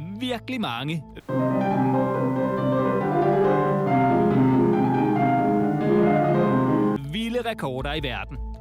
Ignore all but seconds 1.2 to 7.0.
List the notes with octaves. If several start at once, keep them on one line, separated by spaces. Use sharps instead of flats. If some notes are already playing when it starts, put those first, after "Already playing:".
C3 C5
D#5
G3
G5
C3 G#5
G3 C5
C3 B4
G3 C5
C3 D5
C5
G3
B4
D3 G4
F4
G3 G4
G#4
D3 C5
G3
C3 F5
F3 G#3
C3
F3 G#3
C3 G5
G#5
D#3 G#3 G5
G5
C3 F5
D#3 G#3
D3
F3 G#3
D#5
D3 F5
D#5
F3 G#3 D#5
C5
C3
D#3 G#3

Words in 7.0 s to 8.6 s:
vilde rekorder i verden.